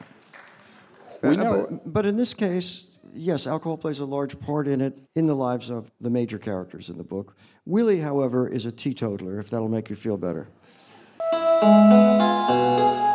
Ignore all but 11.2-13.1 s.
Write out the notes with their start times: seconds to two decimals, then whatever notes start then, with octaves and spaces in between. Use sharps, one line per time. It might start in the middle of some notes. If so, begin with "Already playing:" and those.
Already playing: E5
11.33 E4
11.62 G#3
11.91 B3
12.20 F4 G#5
12.49 B2
12.78 G#4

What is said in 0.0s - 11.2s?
We Uh, know. But, but in this case, yes, alcohol plays a large part in it, in the lives of the major characters in the book. Willie, however, is a teetotaler, if that'll make you feel better.